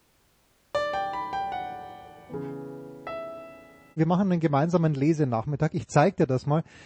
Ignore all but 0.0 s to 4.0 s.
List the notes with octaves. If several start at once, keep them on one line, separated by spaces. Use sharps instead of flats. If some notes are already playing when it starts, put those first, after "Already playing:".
D5
G5
B5
G5
F#5
C#3 E3 B3
E5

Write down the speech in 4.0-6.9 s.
wir machen einen gemeinsamen Lesenachmittag, ich zeig dir das mal.